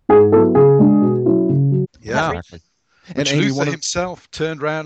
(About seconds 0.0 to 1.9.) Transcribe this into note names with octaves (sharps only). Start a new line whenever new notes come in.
G#2 G#4
F#3 B3 E4 A4
C#3 G#4
G#3 D4
B2
F#3 C#4 E4
C#3
F#3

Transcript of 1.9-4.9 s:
Yeah. Exactly. Which and Aimee, Luther himself turned around